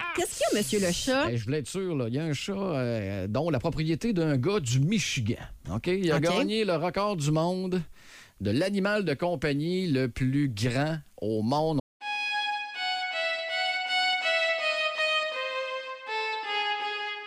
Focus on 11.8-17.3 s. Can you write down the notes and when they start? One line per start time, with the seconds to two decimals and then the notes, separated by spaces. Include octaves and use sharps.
12.02 G#5
12.75 F#5
13.13 E5
13.50 F#5
13.87 F#5
14.23 E5
14.60 D#5
14.97 D#5
15.34 C5
16.08 A4
16.45 G#4
16.81 G#4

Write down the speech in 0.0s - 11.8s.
Qu'est-ce qu'il y a, monsieur le chat? Ben, je voulais être sûr, là. il y a un chat euh, dont la propriété d'un gars du Michigan. OK? Il a gagné le record du monde de l'animal de compagnie le plus grand au monde.